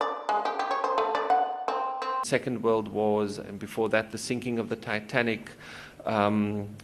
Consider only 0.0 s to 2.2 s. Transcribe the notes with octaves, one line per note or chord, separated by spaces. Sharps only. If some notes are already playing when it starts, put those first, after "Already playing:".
D5
G#3
G4
G4
C#5
C5
A3
D5
F#5
C4
C4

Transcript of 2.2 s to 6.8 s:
Second World Wars, and before that, the sinking of the Titanic, um,